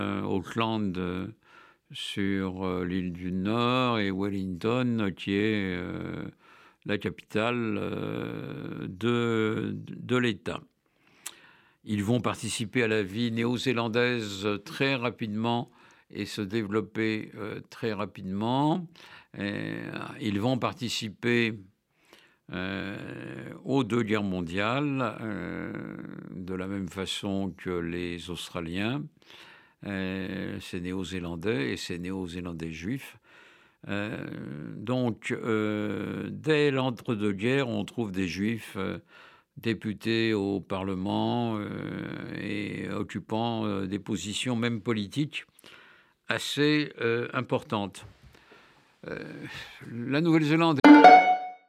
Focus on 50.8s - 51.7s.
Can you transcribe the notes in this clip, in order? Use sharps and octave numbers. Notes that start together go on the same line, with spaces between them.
D4
A#4
F#5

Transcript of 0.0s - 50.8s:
Auckland sur l'île du Nord et Wellington qui est la capitale de, de l'État. Ils vont participer à la vie néo-zélandaise très rapidement et se développer euh, très rapidement. ils vont participer euh, aux deux guerres mondiales euh, de la même façon que les Australiens, ces Néo-Zélandais et ces Néo-Zélandais juifs. donc, dès l'entre-deux-guerres, on trouve des juifs députés au Parlement euh, et occupant euh, des positions même politiques assez euh, importantes. la Nouvelle-Zélande